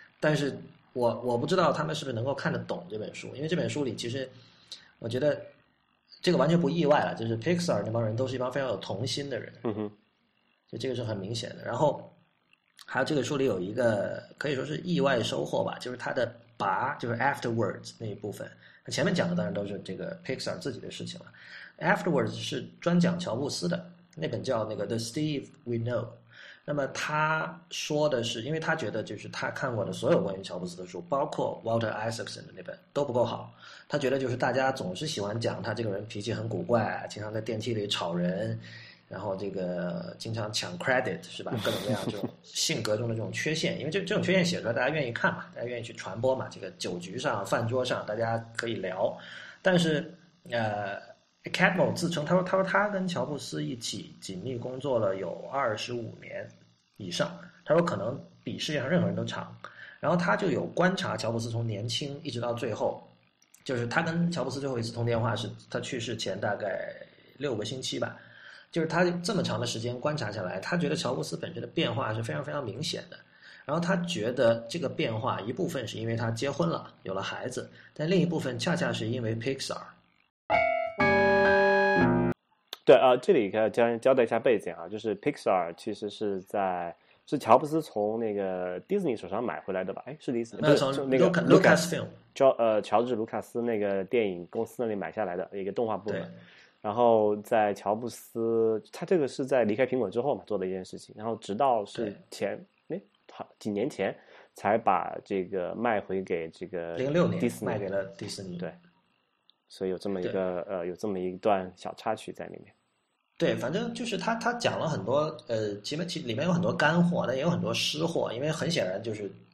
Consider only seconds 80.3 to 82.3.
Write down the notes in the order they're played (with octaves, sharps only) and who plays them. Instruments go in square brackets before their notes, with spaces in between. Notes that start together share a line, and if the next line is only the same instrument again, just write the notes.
[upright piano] E5 F5 C#7
[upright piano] F#1 D6 C#7 [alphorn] G3 [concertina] G#5
[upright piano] G6
B1 F3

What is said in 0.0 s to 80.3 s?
但是我我不知道他们是不是能够看得懂这本书，因为这本书里其实我觉得 这个完全不意外了，就是 Pixar 那帮人都是一帮非常有童心的人，嗯哼，就这个是很明显的。然后 还有这个书里有一个可以说是意外收获吧，就是他的拔，就是 afterwards 那一部分，前面讲的当然都是这个 Pixar 自己的事情了。Afterwards 是专讲乔布斯的那本叫那个 The Steve We Know，那么他说的是，因为他觉得就是他看过的所有关于乔布斯的书，包括 Walter Isaacson 的那本都不够好。他觉得就是大家总是喜欢讲他这个人脾气很古怪，经常在电梯里吵人，然后这个经常抢 credit 是吧？各种各样这种性格中的这种缺陷，因为这这种缺陷写出来大家愿意看嘛，大家愿意去传播嘛。这个酒局上、饭桌上大家可以聊，但是呃。Catmo 自称，他说：“他说他跟乔布斯一起紧密工作了有二十五年 以上。他说可能比世界上任何人都长。然后他就有观察乔布斯从年轻一直到最后，就是他跟乔布斯最后一次通电话是他去世前大概六个星期吧。就是他这么长的时间观察下来，他觉得乔布斯本身的变化是非常非常明显的。然后他觉得这个变化一部分是因为他结婚了，有了孩子，但另一部分恰恰是因为 Pixar。”